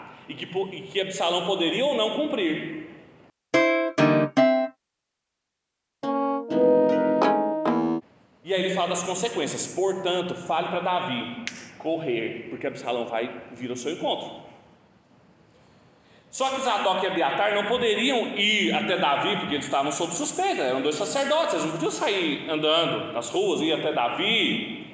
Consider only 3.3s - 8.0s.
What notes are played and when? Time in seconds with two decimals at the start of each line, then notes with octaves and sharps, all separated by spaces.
3.54 E4 C5
3.98 D3 E3 G3 A#3 D#4
4.37 C4 E5
6.03 A#3 C#4
6.50 F1 E3 A#3 B3 D#4
6.89 A#4 B4
7.22 G#3 A3 C#4
7.65 E2 E3 A#3